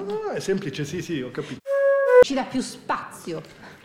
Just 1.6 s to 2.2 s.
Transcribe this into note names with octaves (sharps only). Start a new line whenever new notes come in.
C#5
B4